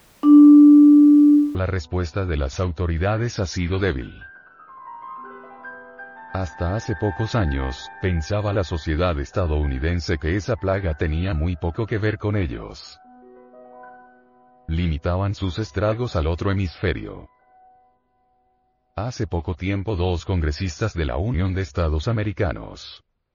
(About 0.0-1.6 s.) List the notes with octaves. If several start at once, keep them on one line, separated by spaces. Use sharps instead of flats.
D4